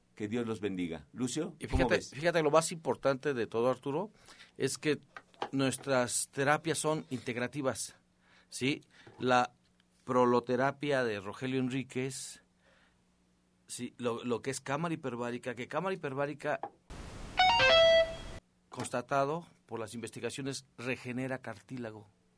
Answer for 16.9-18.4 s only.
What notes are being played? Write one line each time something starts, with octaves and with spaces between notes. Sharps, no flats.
F#5
A#5
C5
E5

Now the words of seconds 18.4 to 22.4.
constatado por las investigaciones regenera cartílago.